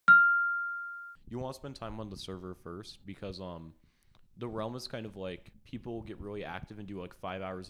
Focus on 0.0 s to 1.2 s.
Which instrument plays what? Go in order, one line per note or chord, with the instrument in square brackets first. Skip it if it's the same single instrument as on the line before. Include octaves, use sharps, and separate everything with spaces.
[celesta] F6